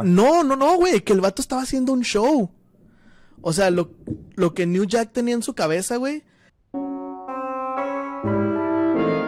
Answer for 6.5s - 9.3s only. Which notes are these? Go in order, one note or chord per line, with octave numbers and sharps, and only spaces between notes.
F#3 C#4
C4
C#4 B5 C#6 E6
G#2 G3 G#3 E4 B5
A5
A#1 D#3 E3 A3 C4 F5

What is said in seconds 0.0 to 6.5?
No, no, no, güey, que el vato estaba haciendo un show. O sea, lo, lo que New Jack tenía en su cabeza, güey,